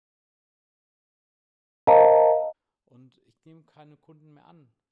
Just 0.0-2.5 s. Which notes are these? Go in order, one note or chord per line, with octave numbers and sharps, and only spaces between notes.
A#4 C5 D#5 F5 A5 A#5